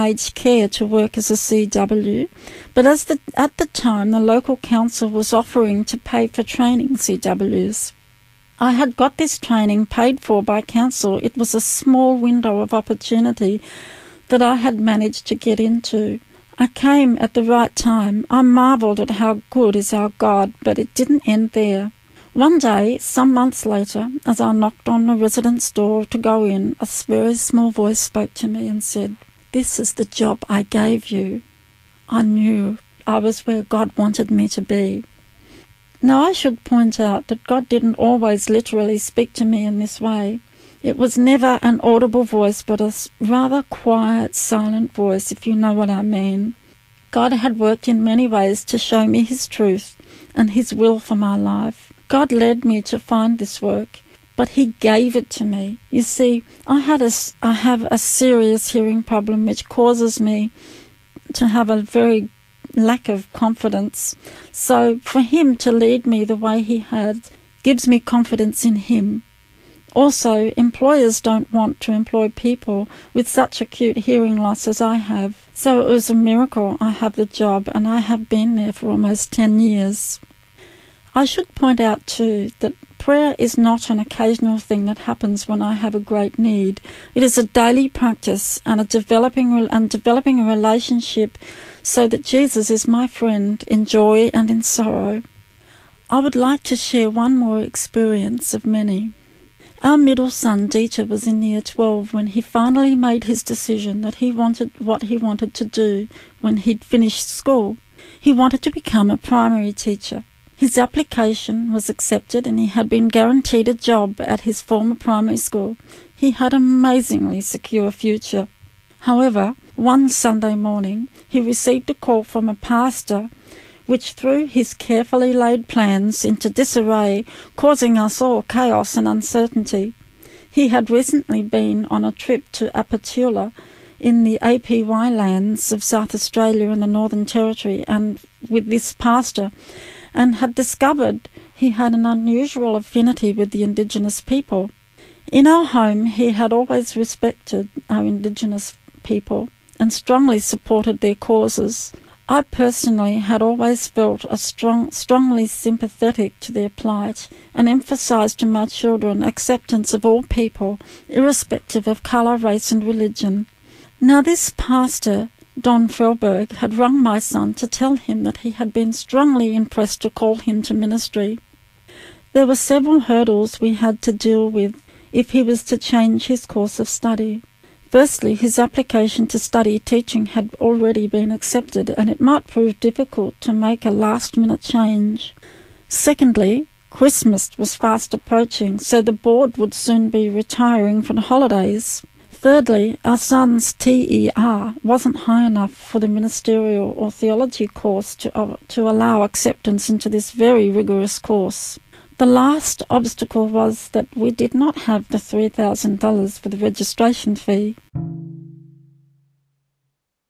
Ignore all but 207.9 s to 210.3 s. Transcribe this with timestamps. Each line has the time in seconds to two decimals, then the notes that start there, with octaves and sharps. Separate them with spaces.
207.95 C#3 E3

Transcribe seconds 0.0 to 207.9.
aged care to work as a CW, but as the, at the time the local council was offering to pay for training CWs. I had got this training paid for by council. It was a small window of opportunity that I had managed to get into. I came at the right time. I marvelled at how good is our God, but it didn't end there. One day, some months later, as I knocked on the residence door to go in, a very small voice spoke to me and said, This is the job I gave you. I knew I was where God wanted me to be. Now, I should point out that God didn't always literally speak to me in this way. It was never an audible voice, but a rather quiet, silent voice, if you know what I mean. God had worked in many ways to show me His truth and His will for my life. God led me to find this work, but He gave it to me. You see, I had a, I have a serious hearing problem which causes me to have a very lack of confidence. So for Him to lead me the way He had gives me confidence in Him. Also, employers don't want to employ people with such acute hearing loss as I have. So it was a miracle I have the job and I have been there for almost 10 years. I should point out too that prayer is not an occasional thing that happens when I have a great need. It is a daily practice and a developing and developing a relationship so that Jesus is my friend in joy and in sorrow. I would like to share one more experience of many. Our middle son, Dieter, was in year 12 when he finally made his decision that he wanted what he wanted to do when he'd finished school. He wanted to become a primary teacher. His application was accepted and he had been guaranteed a job at his former primary school. He had an amazingly secure future. However, one Sunday morning he received a call from a pastor which threw his carefully laid plans into disarray, causing us all chaos and uncertainty. He had recently been on a trip to Apatula in the APY lands of South Australia and the Northern Territory and with this pastor and had discovered he had an unusual affinity with the Indigenous people. In our home, he had always respected our Indigenous people and strongly supported their causes. I personally had always felt a strong, strongly sympathetic to their plight and emphasized to my children acceptance of all people, irrespective of colour, race, and religion. Now, this pastor Don Felberg had rung my son to tell him that he had been strongly impressed to call him to ministry. There were several hurdles we had to deal with if he was to change his course of study. Firstly, his application to study teaching had already been accepted and it might prove difficult to make a last minute change. Secondly, Christmas was fast approaching, so the board would soon be retiring for the holidays. Thirdly, our son's TER wasn't high enough for the ministerial or theology course to, uh, to allow acceptance into this very rigorous course. The last obstacle was that we did not have the $3,000 for the registration fee.